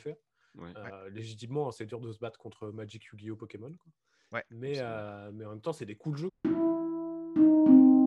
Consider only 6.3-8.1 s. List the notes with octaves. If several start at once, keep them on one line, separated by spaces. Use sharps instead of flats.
E4
D#4
C4